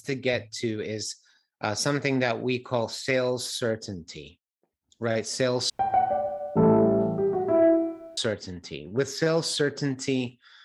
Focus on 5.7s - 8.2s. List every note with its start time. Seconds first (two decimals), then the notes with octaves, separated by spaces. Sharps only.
5.79 G5
5.94 F#5
6.10 D5
6.56 A1 A2 E3 G3 A4
7.18 G4
7.33 F#4
7.48 E4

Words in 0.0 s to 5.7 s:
to get to is uh, something that we call sales certainty right? Sales